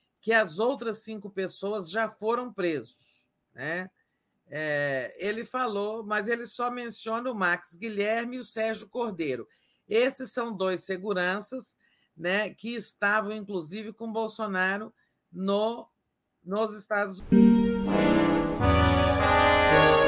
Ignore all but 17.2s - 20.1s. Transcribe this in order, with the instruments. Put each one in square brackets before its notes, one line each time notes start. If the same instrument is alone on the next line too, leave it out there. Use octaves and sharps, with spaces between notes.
[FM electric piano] G3 A#3 [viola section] A#4
[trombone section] G#2 [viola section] E3 G#3 D4
[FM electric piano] E2 G#2 [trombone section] F#3 B3 [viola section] C#4 D5
[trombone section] G#3 C4 D4
[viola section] D#3 C#5